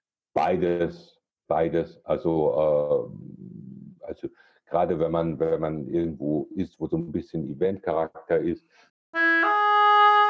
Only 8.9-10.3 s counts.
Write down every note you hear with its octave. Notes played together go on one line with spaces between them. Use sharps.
E4
G#4